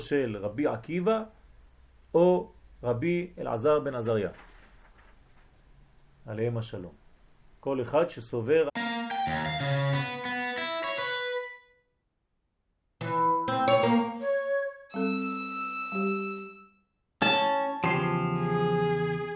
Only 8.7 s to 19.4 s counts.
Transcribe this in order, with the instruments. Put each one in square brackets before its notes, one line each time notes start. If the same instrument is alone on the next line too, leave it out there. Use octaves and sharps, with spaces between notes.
[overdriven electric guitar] A#3
G5
D#2
F5
C#3
B3
B3
E4
C#5
B4
[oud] E3
C4
C#5
A#3
[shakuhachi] C#5
[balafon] G3 C4 A4 [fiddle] E6
[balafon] G3 G4
[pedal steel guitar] C#4 [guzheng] A5
[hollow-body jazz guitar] E2 C#3 G4 [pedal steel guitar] F3 C6
[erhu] G#4